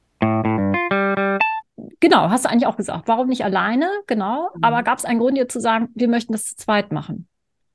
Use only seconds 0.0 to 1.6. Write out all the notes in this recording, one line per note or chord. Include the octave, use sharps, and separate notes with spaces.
A2
A2
G2
F4
G3
G3
A5